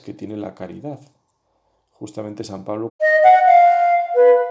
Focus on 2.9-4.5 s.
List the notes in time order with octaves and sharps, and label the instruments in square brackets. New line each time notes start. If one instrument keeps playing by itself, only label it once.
[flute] D#5
F#5
F5
B4